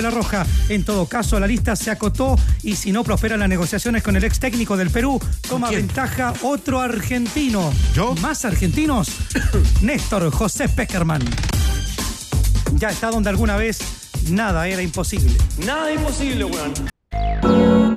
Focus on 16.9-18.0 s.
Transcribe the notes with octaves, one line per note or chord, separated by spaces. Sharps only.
G#1 F5
F#1 A3 C#4 F#4 B4 E6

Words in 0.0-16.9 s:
la Roja. En todo caso, la lista se acotó y si no prosperan las negociaciones con el ex técnico del Perú, toma ventaja otro argentino. ¿Yo? Más argentinos. Néstor José Peckerman. Ya está donde alguna vez nada era imposible. Nada imposible, weón.